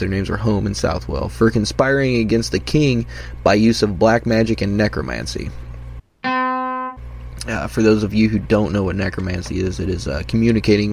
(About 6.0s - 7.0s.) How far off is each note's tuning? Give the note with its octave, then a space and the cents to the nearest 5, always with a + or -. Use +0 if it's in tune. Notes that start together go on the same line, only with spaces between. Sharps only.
C4 -35